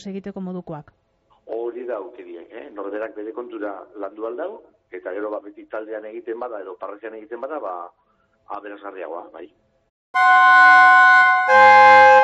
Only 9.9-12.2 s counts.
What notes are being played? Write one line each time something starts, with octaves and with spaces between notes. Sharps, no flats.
F#5 C6
C5 G#5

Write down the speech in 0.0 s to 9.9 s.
egiteko modukoak? Hori da, ukedien, eh? norberak bere kontura landu aldau, eta gero ba, beti taldean egiten bada, edo parrazian egiten bada, ba, aberazgarriagoa, bai.